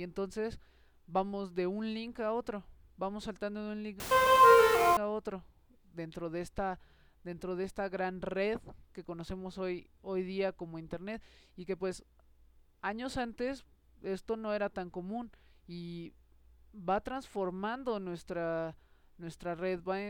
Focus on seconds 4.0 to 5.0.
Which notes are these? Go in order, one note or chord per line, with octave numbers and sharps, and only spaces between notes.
C5
C5
A#4
A4
F4